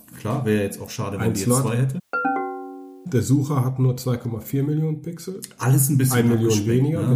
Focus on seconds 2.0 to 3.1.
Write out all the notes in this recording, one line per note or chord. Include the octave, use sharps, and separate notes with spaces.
B4
C#4
F#4